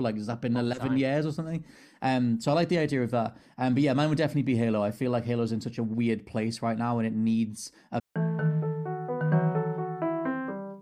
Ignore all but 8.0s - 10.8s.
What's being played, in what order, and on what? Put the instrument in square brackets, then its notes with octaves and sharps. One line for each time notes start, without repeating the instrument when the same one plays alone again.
[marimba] E3 [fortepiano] A3
[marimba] D#3 [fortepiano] A4
[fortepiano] A4
F#4
B3
[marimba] D#3
[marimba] E3 [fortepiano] F#3
[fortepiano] A4
F#4
E4
C4
G3